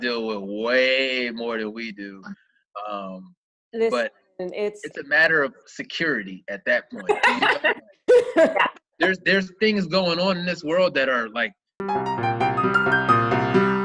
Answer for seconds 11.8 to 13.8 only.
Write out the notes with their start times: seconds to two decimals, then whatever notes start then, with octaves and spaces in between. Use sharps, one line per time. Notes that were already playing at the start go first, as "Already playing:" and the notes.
Already playing: G3
11.88 G#5
11.95 C2
12.06 A#5
12.18 A#2
12.23 G5
12.40 C2 G5
12.57 D#6
12.63 G3
12.74 F6
12.86 C2
12.92 G6
13.08 A#2 D#6
13.31 C2
13.54 G3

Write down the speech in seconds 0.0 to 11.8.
deal with way more than we do um Listen, but it's it's a matter of security at that point. You know? there's there's things going on in this world that are like